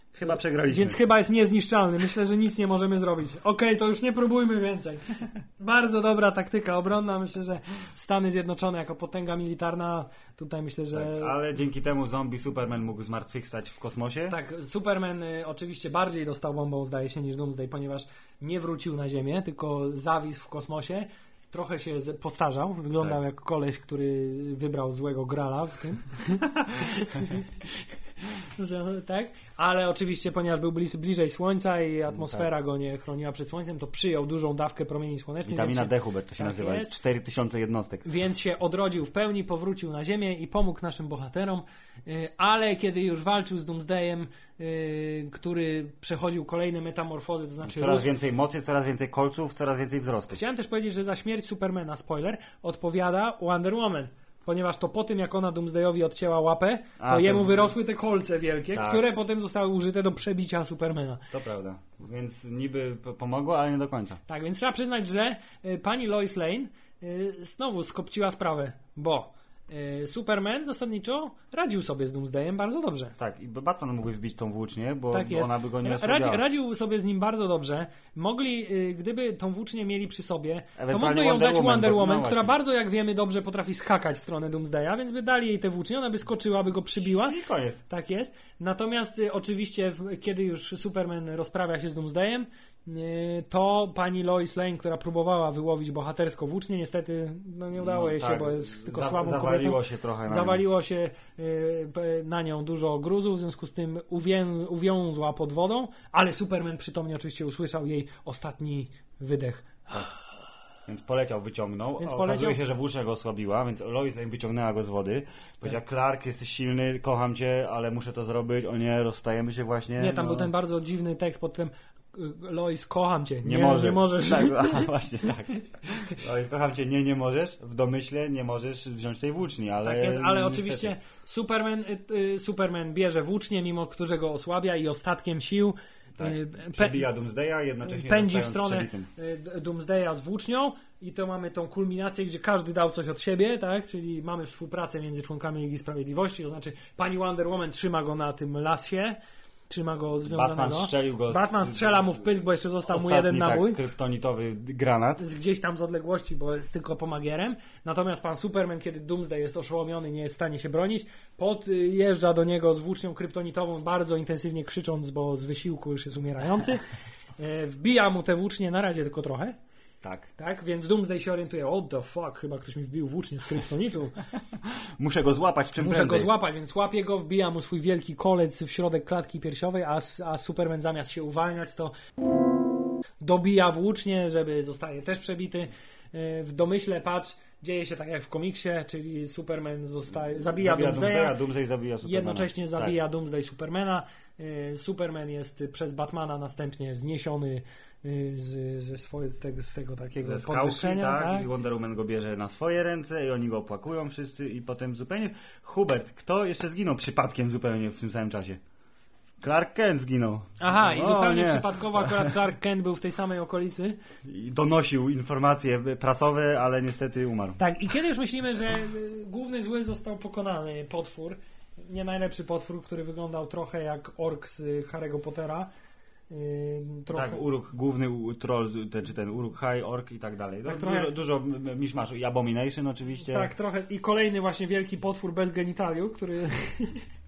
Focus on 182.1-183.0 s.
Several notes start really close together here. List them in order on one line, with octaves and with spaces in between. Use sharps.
C4 E4 F4 B3 D#3